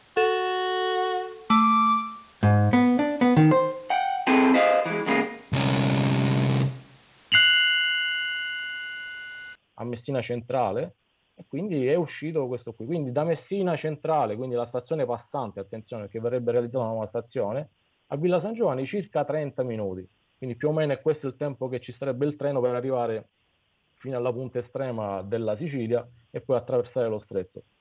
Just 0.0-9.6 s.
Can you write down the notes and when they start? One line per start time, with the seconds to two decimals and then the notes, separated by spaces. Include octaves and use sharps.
0.17 F#4 A4
1.50 A3 D6
2.43 G#2
2.73 B3
2.99 D4
3.21 B3
3.37 D#3
3.51 C5
3.90 F#5 G5
4.27 C4 E4 G#4 A4 B4 G5
4.54 B4 C5 D#5 F5
4.86 E3 G#3
5.06 E2 C#3 G#3 A#3 B3
5.53 C2 C#4
7.32 F#6 C7 F7 F#7